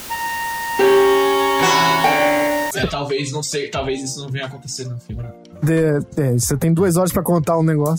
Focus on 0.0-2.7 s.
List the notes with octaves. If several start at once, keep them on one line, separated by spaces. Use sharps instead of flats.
A#5
C#4 G4
C3 E3 F#4
D3 G5